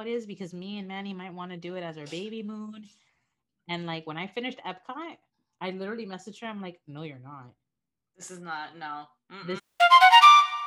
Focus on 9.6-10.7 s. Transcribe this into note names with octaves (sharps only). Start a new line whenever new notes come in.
F5
C6
F#5
A#5
D6